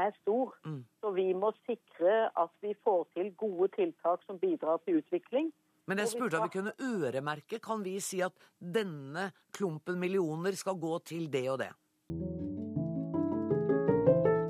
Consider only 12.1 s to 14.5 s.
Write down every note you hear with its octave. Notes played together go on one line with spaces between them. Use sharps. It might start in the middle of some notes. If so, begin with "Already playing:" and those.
Already playing: E2
F#3
G2
A3
E3
C#4
G2 E4
A3 E4
E3 G#4
C#4 G#4
A#1 A#4
E3 C5
A4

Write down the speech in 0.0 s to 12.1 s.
er stor. Så vi må sikre at vi får til gode tiltak som bidrar til utvikling. Men jeg spurte om vi kunne øremerke. Kan vi si at denne klumpen millioner skal gå til det og det?